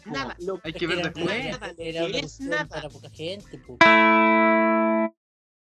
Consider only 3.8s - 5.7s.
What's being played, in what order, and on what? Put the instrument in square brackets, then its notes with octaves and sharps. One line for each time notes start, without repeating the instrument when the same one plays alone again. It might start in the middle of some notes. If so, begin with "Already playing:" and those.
[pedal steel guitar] A3 E4